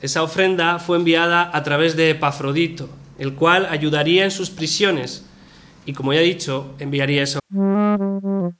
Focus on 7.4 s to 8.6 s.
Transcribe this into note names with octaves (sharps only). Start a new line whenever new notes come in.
G3
G#3
G3
G3
F3